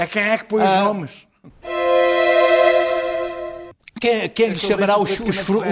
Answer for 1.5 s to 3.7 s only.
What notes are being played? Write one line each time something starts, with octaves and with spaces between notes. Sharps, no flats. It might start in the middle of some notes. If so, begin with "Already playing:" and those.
F4 C5 D#5 E5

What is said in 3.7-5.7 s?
Quem, quem lhe chamará os, os, fru- correto.